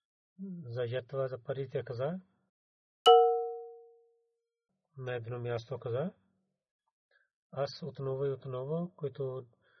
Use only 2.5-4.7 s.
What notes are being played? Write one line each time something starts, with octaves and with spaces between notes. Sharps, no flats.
A#4 F#5 E6 F#7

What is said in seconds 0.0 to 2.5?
за жертва за парите каза,